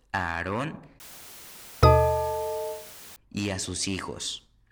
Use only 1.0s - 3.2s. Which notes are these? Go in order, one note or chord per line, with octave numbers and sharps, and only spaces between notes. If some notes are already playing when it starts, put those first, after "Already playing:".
D#2 B2 A4 D#5 A5 D#6